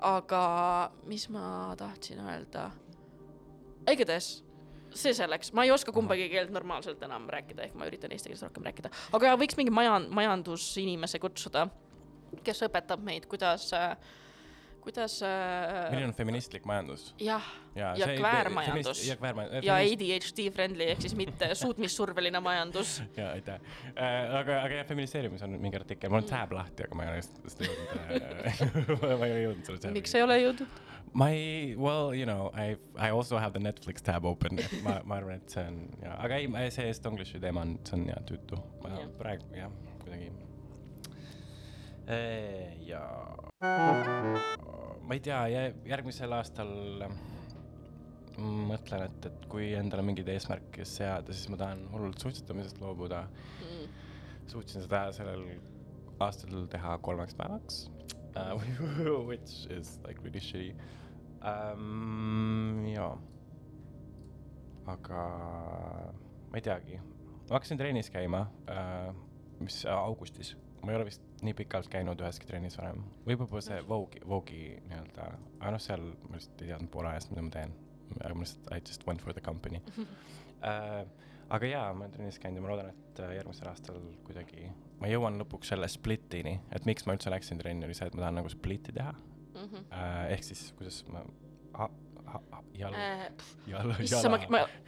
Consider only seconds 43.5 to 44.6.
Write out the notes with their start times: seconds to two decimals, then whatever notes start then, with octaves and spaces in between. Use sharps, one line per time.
43.62 F#3 F#5
43.77 E3
43.86 D3
43.92 B2 F#5
44.02 B4
44.06 B2 D5
44.21 A2
44.35 A4